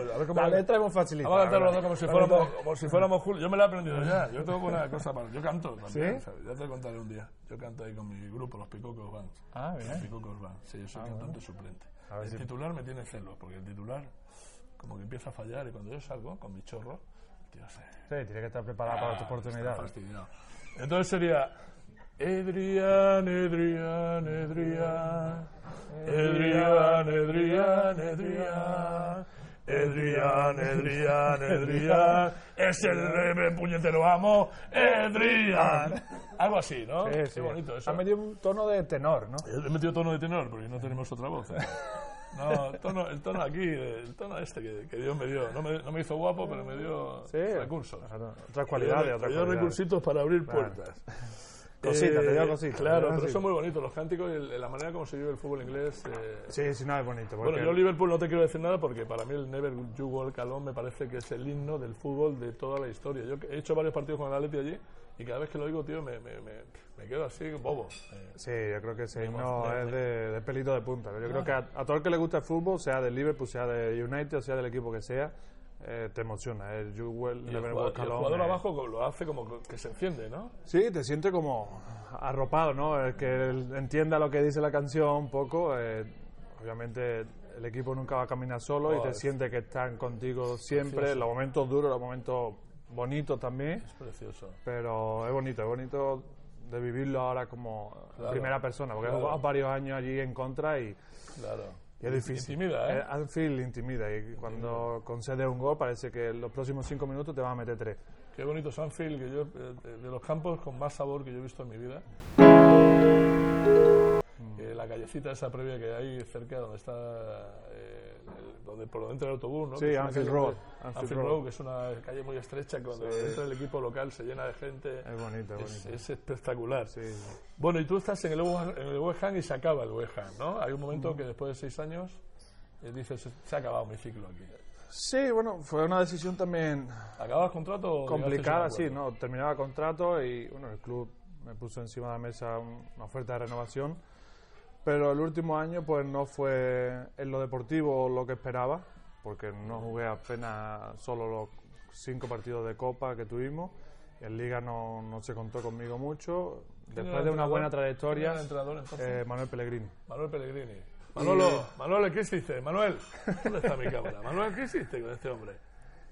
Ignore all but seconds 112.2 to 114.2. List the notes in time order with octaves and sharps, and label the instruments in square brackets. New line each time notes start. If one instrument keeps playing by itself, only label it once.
[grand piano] C#3 E3 G#3 C#4 E4 [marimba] G#4
[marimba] A#4
A#4
G#4
A#4
G#4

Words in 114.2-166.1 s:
Mm. Eh, la callecita esa previa que hay cerca donde está, eh, el- donde, por donde entra el autobús, ¿no? Sí, Que es Anfield Road, muy- Anfield Anfield Road. Road, que es una calle muy estrecha, cuando entra el equipo local se llena de gente. Es bonito, es Es, bonito. es espectacular. Sí, sí. Bueno, y tú estás en el, West- en el West Ham y se acaba el West Ham, ¿no? Hay un momento Mm. que después de seis años eh, dices, se ha acabado mi ciclo aquí. Sí, bueno, fue una decisión también ¿Acabas contrato o complicada, sí? ¿no? Terminaba el contrato y bueno, el club me puso encima de la mesa un- una oferta de renovación, pero el último año pues no fue en lo deportivo lo que esperaba, porque no jugué apenas solo los cinco partidos de Copa que tuvimos, en Liga no, no se contó conmigo mucho, ¿Quién era después el de una buena trayectoria, era el entrenador, entonces? eh, Manuel Pellegrini. Manuel Pellegrini. Manolo, Manuel, ¿qué hiciste? Manuel, ¿dónde está mi cámara? Manuel, ¿qué hiciste con este hombre?